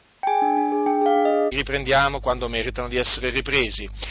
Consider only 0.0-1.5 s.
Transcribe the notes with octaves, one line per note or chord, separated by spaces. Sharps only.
G5
G#4 G#5
D4
D4
G#4
D4 G5
G#4 F5
D4
D#5
G#4